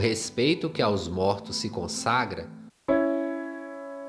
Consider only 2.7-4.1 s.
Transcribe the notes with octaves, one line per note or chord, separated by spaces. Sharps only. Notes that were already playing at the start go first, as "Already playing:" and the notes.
C#4 E4